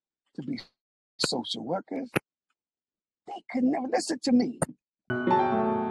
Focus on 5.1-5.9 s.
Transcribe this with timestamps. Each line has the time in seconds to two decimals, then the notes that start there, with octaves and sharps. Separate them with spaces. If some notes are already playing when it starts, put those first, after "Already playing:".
Already playing: B2 F#6
5.27 F#3 A5
5.39 G5
5.52 A3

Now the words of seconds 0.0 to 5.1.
to be social workers. They could never listen to me.